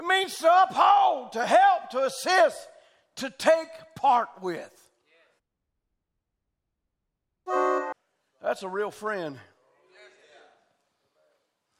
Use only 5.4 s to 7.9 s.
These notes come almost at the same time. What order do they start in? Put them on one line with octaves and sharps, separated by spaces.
F#4 D#5 C5 D4